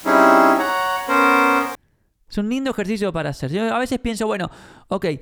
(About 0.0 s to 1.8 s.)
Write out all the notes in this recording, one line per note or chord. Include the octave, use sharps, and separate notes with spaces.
G3 C4 C#4 D#4 E4 G#4
C#5 F#5 A#5
B3 C#4 A#4 C5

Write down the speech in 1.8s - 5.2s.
Es un lindo ejercicio para hacer. Yo a veces pienso, bueno, ok,